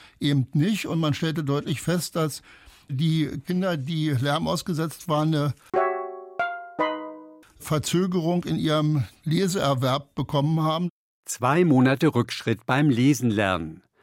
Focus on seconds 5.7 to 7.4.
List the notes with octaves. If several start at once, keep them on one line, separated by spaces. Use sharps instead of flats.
F#4 G4 C#5 E5
F5
D#4 B4 D#5 B5 C6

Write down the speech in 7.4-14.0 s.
Verzögerung in ihrem Leseerwerb bekommen haben. Zwei Monate Rückschritt beim Lesen lernen.